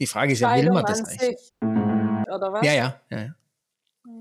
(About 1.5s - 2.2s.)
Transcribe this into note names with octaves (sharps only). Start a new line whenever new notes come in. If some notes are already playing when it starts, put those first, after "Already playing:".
A2
G#2
A2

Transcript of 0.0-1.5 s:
Die Frage ist ja, will man das eigentlich?